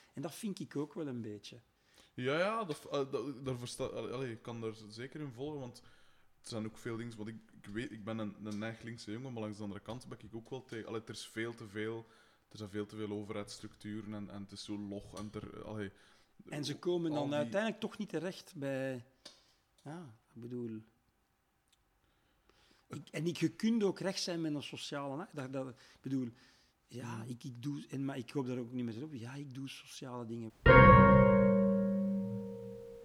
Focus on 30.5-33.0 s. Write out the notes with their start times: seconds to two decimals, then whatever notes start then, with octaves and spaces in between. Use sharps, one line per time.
30.66 C3 A#4 C5 C#5
30.77 A#2 G3